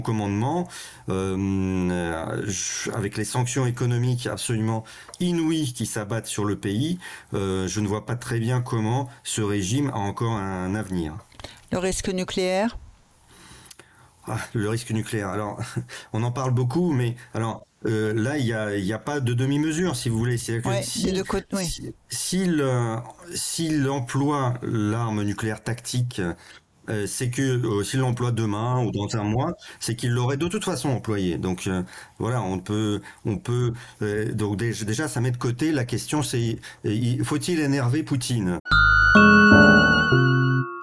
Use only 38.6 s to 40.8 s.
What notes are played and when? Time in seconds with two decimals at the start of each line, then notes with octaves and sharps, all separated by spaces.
38.71 G#1 D#6 F6 F#6
39.15 F1 G#3 C#6 E7
39.51 D#1 A1 D4
40.12 C3 F4